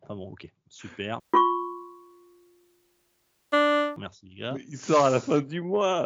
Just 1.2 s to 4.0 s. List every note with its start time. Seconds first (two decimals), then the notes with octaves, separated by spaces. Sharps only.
1.34 F4 C6 C#6
3.53 D4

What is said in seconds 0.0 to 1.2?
Enfin bon, ok, super.